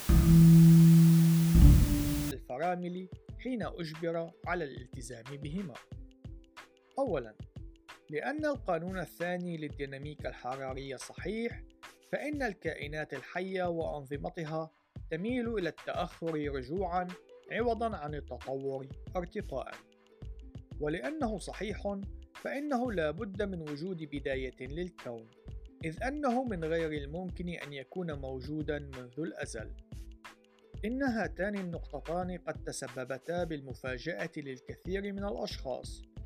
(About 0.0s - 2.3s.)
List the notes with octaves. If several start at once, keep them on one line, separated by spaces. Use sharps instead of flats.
E3
E3
D3